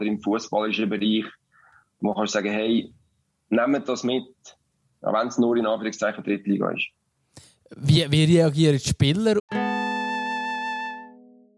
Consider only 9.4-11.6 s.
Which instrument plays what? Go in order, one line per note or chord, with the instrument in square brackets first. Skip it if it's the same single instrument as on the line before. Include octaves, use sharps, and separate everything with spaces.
[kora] G#3 B3 [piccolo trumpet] A5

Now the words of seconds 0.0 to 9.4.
im fußballischen Bereich, wo kannst sagen, hey, nehmt das mit, auch wenn es nur in Anführungszeichen Drittliga ist. Wie, wie reagieren die Spieler